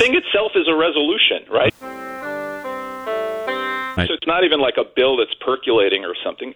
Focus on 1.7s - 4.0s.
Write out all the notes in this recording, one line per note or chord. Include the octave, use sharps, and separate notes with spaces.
A2 G3 C4
G2 D3 G3 D4
G2 G3 C4
A2 G3 A3
G2 G3 C4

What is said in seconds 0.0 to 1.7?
thing itself is a resolution, right?